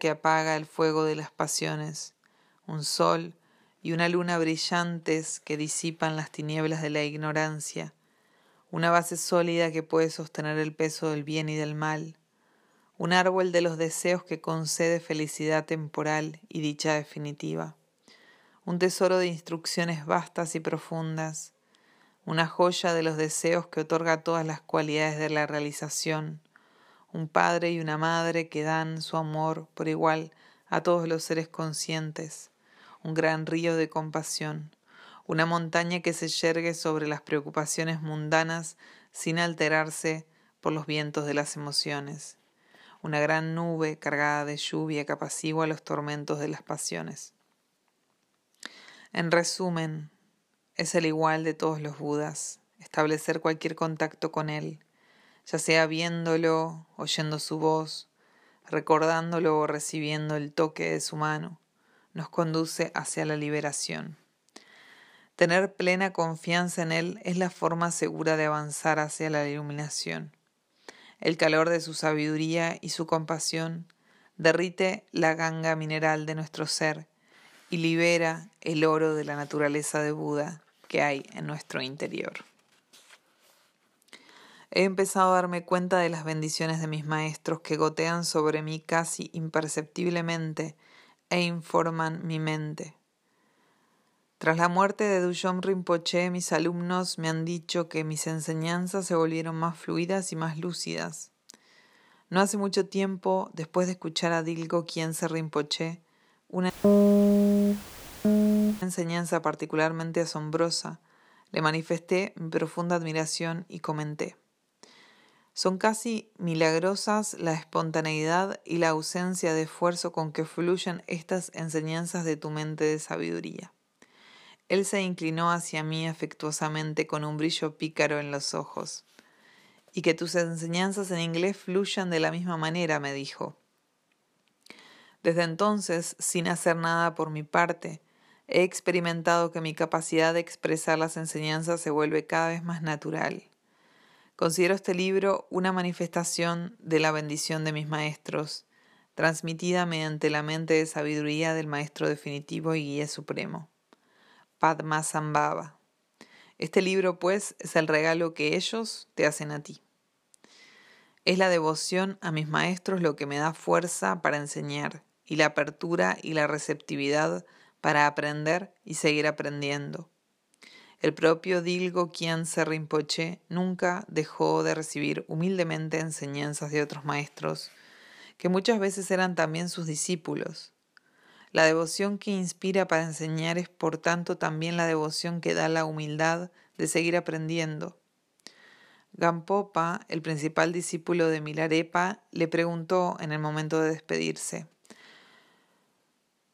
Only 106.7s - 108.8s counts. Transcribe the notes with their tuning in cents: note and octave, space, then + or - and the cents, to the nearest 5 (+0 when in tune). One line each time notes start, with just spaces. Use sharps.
G#3 -35
G#3 +25